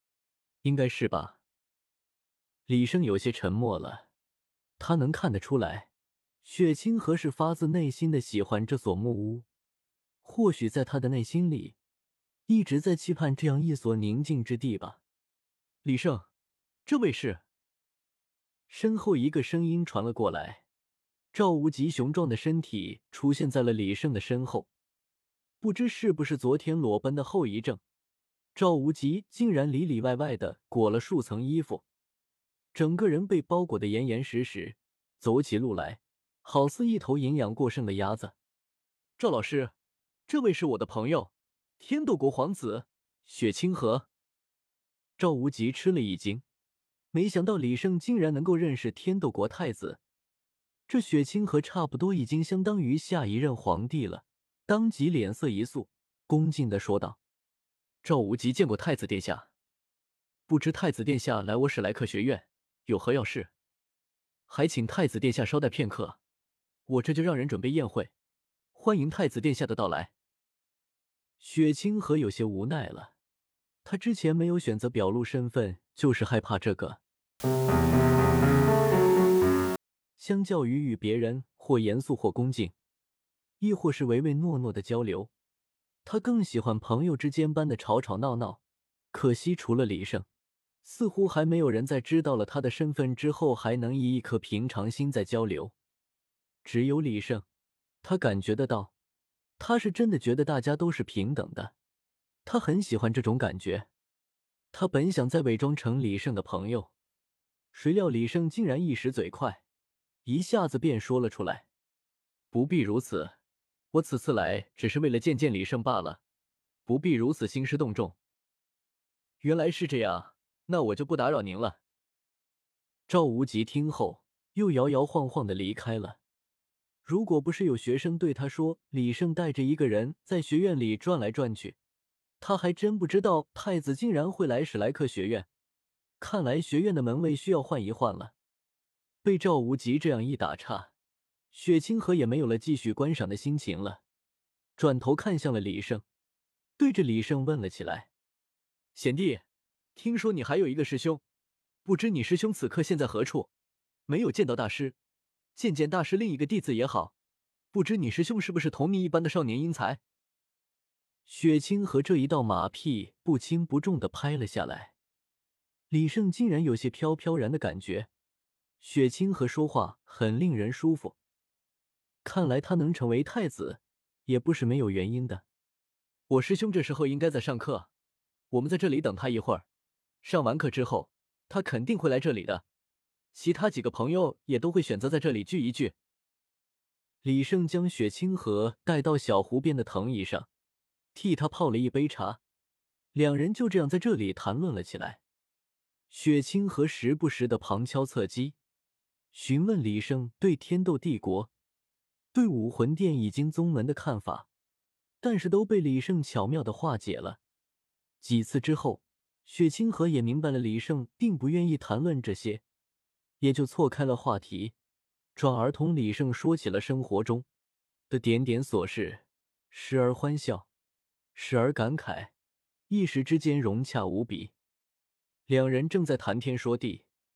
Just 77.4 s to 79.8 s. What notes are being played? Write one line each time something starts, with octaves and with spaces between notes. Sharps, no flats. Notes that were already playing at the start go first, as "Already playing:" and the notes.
C3
E2
C3
E2
C#3
A3
F#3
F#3
F#2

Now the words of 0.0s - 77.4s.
应该是吧。”李胜有些沉默了。他能看得出来，雪清河是发自内心的喜欢这所木屋。或许在他的内心里，一直在期盼这样一所宁静之地吧。李胜，这位是？身后一个声音传了过来。赵无极雄壮的身体出现在了李胜的身后。不知是不是昨天裸奔的后遗症，赵无极竟然里里外外的裹了数层衣服，整个人被包裹的严严实实，走起路来好似一头营养过剩的鸭子。赵老师。这位是我的朋友，天斗国皇子雪清河。赵无极吃了一惊，没想到李胜竟然能够认识天斗国太子。这雪清河差不多已经相当于下一任皇帝了，当即脸色一肃，恭敬的说道：“赵无极见过太子殿下，不知太子殿下来我史莱克学院有何要事？还请太子殿下稍待片刻，我这就让人准备宴会，欢迎太子殿下的到来。”雪清河有些无奈了，他之前没有选择表露身份，就是害怕这个。